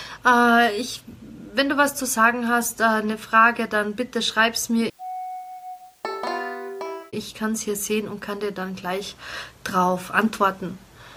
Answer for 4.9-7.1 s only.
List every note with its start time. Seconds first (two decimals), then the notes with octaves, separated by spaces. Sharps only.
5.00 F#5
6.05 G4 A4
6.23 B3 F4
6.81 E4